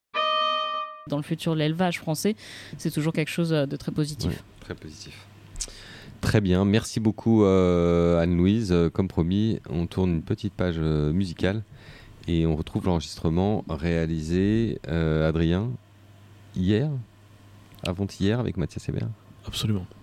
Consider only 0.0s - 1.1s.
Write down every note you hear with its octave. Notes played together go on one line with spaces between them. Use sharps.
D#5 D6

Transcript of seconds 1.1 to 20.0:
dans le futur l'élevage français. C'est toujours quelque chose de très positif. Ouais, très positif. Très bien, merci beaucoup euh, Anne-Louise. Euh, Comme promis, on tourne une petite page euh, musicale et on retrouve l'enregistrement réalisé, euh, Adrien, hier, avant-hier avec Mathias Hébert. Absolument.